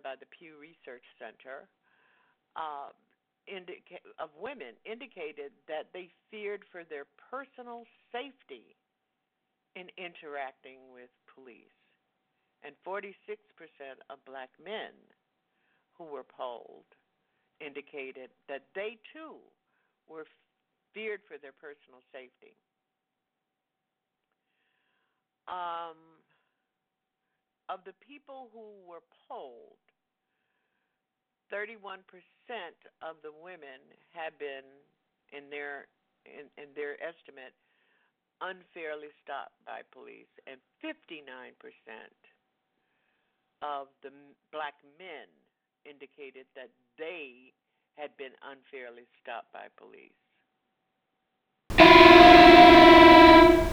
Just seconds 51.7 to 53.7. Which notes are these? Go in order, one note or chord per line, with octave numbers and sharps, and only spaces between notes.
E4 F4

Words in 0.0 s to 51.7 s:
by the Pew Research Center, uh, indica- of women indicated that they feared for their personal safety in interacting with police. And 46% of black men who were polled indicated that they too were feared for their personal safety. Um, of the people who were polled, 31% of the women had been, in their in, in their estimate, unfairly stopped by police, and 59% of the black men indicated that they had been unfairly stopped by police.